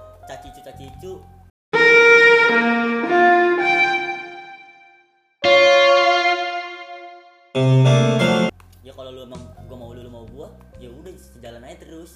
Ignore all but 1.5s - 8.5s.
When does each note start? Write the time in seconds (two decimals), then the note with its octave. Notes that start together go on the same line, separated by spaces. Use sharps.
1.75 A#4
2.52 A#3
3.06 F4
3.60 G5
5.45 F4 C#5
7.55 C3
7.85 D3 A3 A#3
8.19 D2 F3 F#3 F5 C6